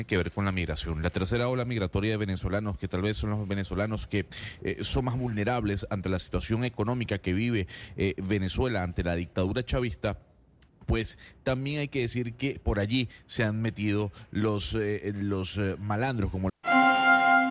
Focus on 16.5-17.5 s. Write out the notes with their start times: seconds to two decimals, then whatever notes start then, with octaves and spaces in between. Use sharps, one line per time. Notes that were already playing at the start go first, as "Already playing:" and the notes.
16.65 C4 F5